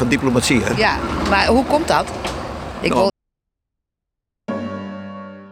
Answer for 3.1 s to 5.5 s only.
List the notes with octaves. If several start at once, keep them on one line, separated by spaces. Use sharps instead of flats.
G2 C#5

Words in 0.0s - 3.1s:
van diplomatie. Hè? Ja, maar hoe komt dat? Ik, wil,